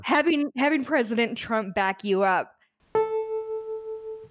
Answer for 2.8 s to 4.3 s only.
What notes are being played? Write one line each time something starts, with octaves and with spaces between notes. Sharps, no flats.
A4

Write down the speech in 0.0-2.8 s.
having having President Trump back you up